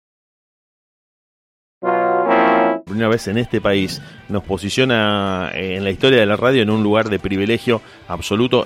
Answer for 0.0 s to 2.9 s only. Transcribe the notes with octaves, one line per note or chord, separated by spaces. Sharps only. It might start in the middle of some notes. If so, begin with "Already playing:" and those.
B2 F#3 F4
F3 F#3 A#3 C4 C#4 E4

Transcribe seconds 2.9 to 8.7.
primera vez en este país. Nos posiciona eh, en la historia de la radio en un lugar de privilegio absoluto